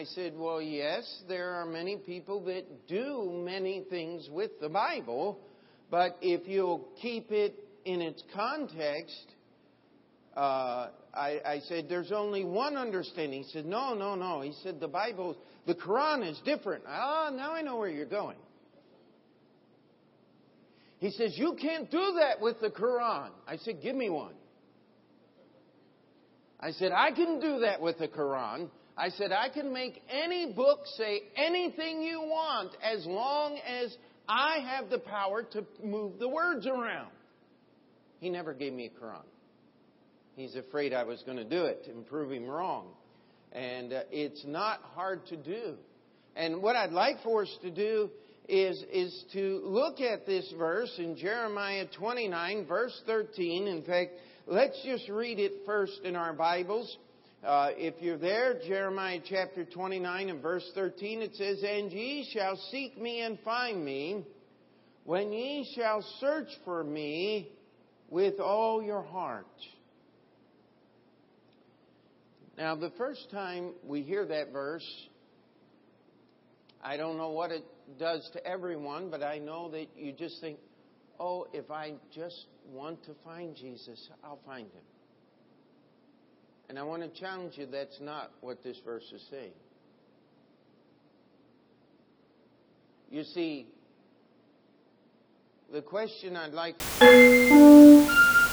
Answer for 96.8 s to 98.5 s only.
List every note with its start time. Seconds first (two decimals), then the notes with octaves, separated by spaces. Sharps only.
97.01 B3 B4 C7
97.51 D4
98.08 F6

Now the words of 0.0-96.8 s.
said, Well, yes, there are many people that do many things with the Bible, but if you'll keep it in its context, uh, I, I said, There's only one understanding. He said, No, no, no. He said, The Bible, the Quran is different. Ah, now I know where you're going. He says, You can't do that with the Quran. I said, Give me one. I said, I can do that with the Quran. I said, I can make any book say anything you want as long as I have the power to move the words around. He never gave me a Quran. He's afraid I was going to do it and prove him wrong. And uh, it's not hard to do. And what I'd like for us to do is, is to look at this verse in Jeremiah 29, verse 13. In fact, let's just read it first in our Bibles. Uh, if you're there, Jeremiah chapter 29 and verse 13, it says, And ye shall seek me and find me when ye shall search for me with all your heart. Now, the first time we hear that verse, I don't know what it does to everyone, but I know that you just think, oh, if I just want to find Jesus, I'll find him. And I want to challenge you that's not what this verse is saying. You see, the question I'd like